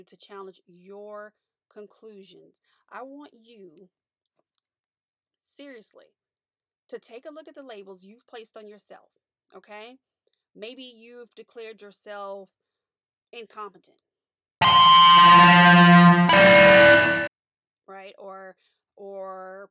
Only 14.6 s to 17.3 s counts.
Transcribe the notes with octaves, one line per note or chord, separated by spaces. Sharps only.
F3 C6
E4 D5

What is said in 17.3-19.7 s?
right? Or or